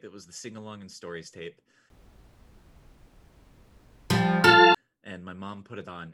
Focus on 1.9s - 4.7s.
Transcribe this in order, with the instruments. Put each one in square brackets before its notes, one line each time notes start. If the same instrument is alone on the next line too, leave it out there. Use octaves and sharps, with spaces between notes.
[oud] F3 G3
[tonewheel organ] F4 A5 F6 [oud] A4